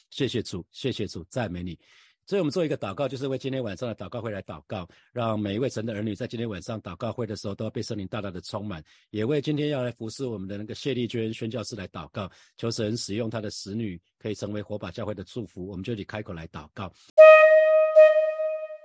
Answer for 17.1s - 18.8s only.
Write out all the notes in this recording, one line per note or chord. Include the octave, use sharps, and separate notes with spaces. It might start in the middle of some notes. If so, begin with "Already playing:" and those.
D#5
D#5